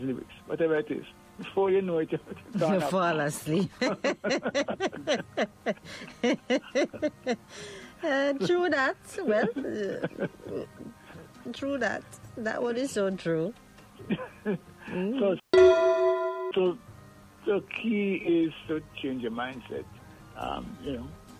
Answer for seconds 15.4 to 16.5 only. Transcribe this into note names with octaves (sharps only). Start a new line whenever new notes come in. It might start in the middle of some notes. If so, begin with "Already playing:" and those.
F#4 E5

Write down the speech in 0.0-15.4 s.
lyrics, whatever it is. Before you know it, You fall asleep. uh, true that. Well, uh, true that. That one is so true. So,